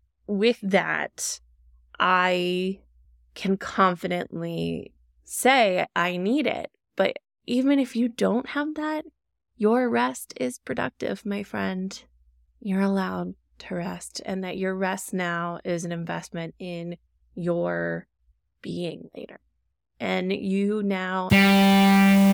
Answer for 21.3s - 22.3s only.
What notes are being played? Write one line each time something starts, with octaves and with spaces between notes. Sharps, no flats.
G3